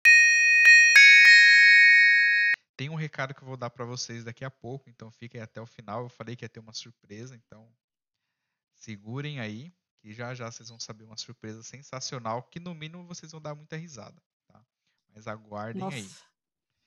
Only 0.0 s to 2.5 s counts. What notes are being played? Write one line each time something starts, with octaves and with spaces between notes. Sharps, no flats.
A#6 D#7
A#6 D#7
G#6 C#7
A#6